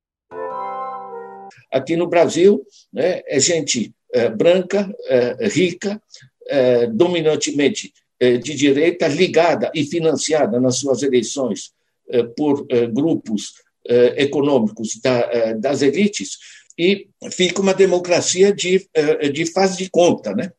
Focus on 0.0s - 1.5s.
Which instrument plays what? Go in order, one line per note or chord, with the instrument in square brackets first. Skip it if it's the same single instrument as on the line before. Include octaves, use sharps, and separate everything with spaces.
[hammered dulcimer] C3 B4 A5 [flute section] F4 A4
[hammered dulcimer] G3 [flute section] C5 C6 E6
[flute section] A#4